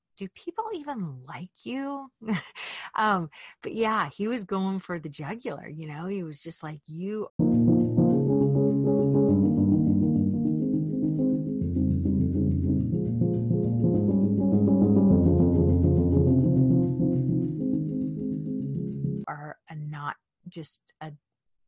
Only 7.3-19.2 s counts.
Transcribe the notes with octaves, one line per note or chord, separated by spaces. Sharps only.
F3 A#3 D#4
A#2
F3 A#3 D#4
A#2
F3 A#3 D#4
C#3
G#3 C#4
C#3
G#3 C#4
C#3
G#3 C#4
C#3
G#3 C#4
G2
D#3 A#3
G2
D#3 A#3
G2
D#3 A#3
G2
D#3 A#3
D#3
G#3 C4
D#3
G#3 C4
D#3
G#3 C4
D#3
G#3 C4
F2
C#3 G3 C4 D#4
F2
C#3 G3 C4 D#4
F2
C#3 G3 C4 D#4
F2
C#3 G3 C4 D#4
A#2
F3 G#3
A#2
F3 G#3
A#2
F3 G#3
A#2
F3 G#3
G#2
G3 C#4
G#2
G3 C#4
G#2
G3 C#4
G#2
G3 C#4
F2
C#3 F3
F2
C#3 F3
F2
C#3 F3
F2
C#3 F3
C3
F3 C4 D#4
C3
F3 C4 D#4
C3
F3 C4 D#4
C3
F3 C4 D#4
D#3
G#3 C4
D#3
G#3 C4
D#3
G#3 C4
D#3
G#3 C4
C#3
F3 G#3
C#3
F3 G#3